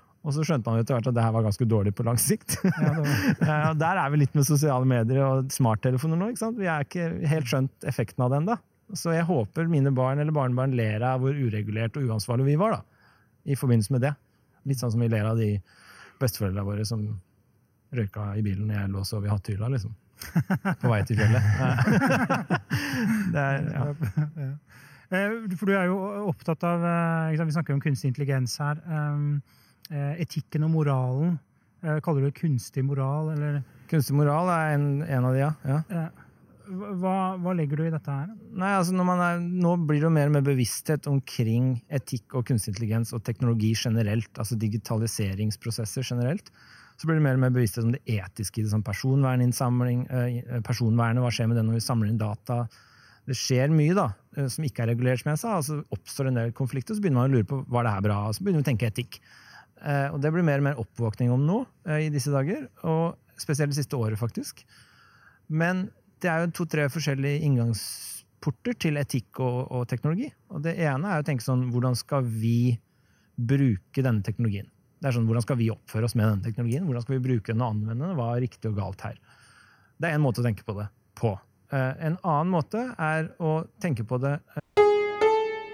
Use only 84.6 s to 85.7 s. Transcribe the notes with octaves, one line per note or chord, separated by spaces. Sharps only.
G#4
A4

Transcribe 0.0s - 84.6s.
Og så skjønte man etter hvert at det her var ganske dårlig på lang sikt. Ja, Der er vi litt med sosiale medier og smarttelefoner nå. ikke sant? Vi er ikke helt skjønt effekten av det ennå. Så jeg håper mine barn eller barnebarn ler av hvor uregulert og uansvarlig vi var. da, I forbindelse med det. Litt sånn som vi ler av de besteforeldrene våre som røyka i bilen når jeg lå og sov i hattehylla. liksom. På vei til fjellet. er, ja. Eh, for du er jo opptatt av eh, Vi snakker om kunstig intelligens her. Eh, etikken og moralen. Eh, kaller du det kunstig moral, eller? Kunstig moral er en, en av de, ja. ja. Eh, hva, hva, legger du i dette her? Nei, altså er, Nå blir det mer og mer bevissthet omkring etikk og kunstig intelligens og teknologi generelt. Altså digitaliseringsprosesser generelt. Så blir det mer og mer bevissthet om det etiske i det. Sånn personverninnsamling, personvernet, hva skjer med det når vi samler inn data? Det skjer mye da, som ikke er regulert, som jeg sa. altså oppstår en del konflikter, så begynner man å lure på var det her bra, så begynner vi å tenke etikk. Eh, og det blir mer og mer oppvåkning om nå eh, i disse dager, og spesielt det siste året, faktisk. Men det er jo to-tre forskjellige inngangsporter til etikk og, og, teknologi. Og det ene er å tenke sånn Hvordan skal vi bruke denne teknologien? Det er sånn, Hvordan skal vi oppføre oss med denne teknologien? Hvordan skal vi bruke den og anvende den? Hva er riktig og galt her? Det er én måte å tenke på det på. Eh, en annen måte er å tenke på det